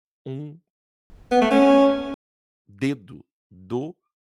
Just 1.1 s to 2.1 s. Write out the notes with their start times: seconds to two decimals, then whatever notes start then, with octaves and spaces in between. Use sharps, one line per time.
1.32 B3
1.41 A3
1.51 C#4